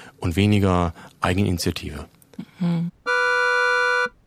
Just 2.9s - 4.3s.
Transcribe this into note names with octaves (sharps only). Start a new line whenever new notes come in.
B4 D6 F6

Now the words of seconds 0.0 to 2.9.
und weniger Eigeninitiative. Mhm.